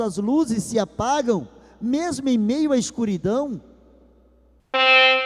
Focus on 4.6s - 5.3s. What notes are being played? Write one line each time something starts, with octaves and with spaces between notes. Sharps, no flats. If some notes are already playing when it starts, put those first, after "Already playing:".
C4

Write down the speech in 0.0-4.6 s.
as luzes se apagam, mesmo em meio à escuridão,